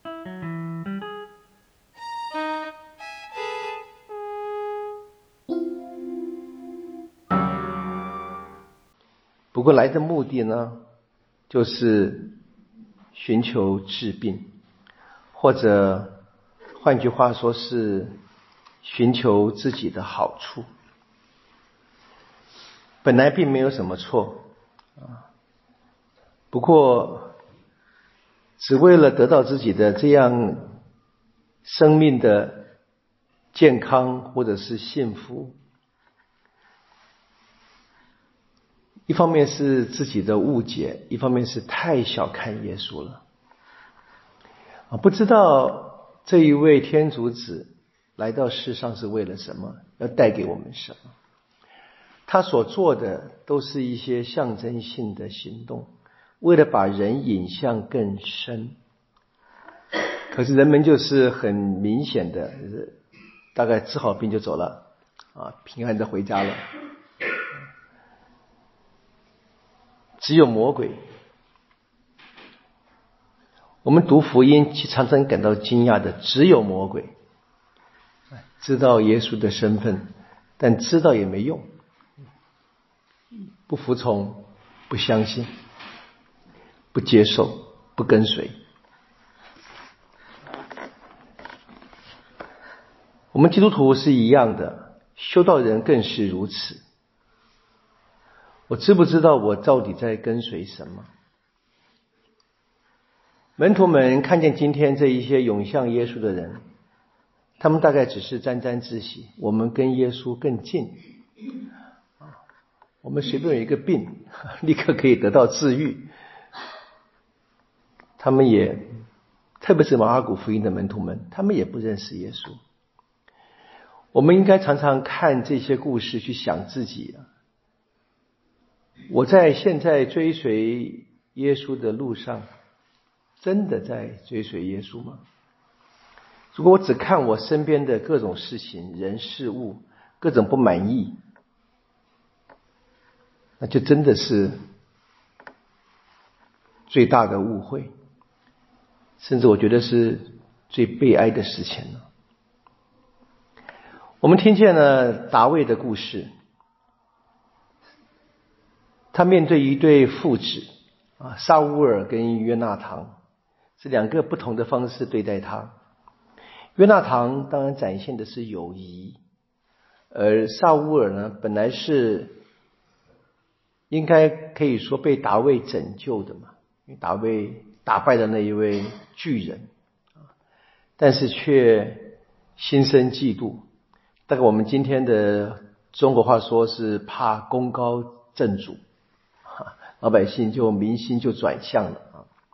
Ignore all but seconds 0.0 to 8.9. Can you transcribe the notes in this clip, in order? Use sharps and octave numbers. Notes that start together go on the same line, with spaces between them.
E4
F#3
E3
G3
G#4
A#5
D#4
E5 G#5
G#4 A4 B4 A5
G#4
C4 E4 F4 F5
D#2 C#3 F#3 G3 D6 E6